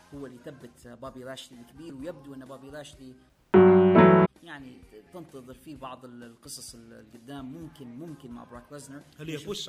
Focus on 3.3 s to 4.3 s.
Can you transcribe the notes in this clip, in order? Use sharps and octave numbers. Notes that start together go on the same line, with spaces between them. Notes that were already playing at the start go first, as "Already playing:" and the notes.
G2 F#3 F#4
E3 F#3 A3 E4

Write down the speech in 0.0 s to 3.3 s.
هو اللي يثبت بابي لاشلي الكبير ويبدو أن بابي لاشلي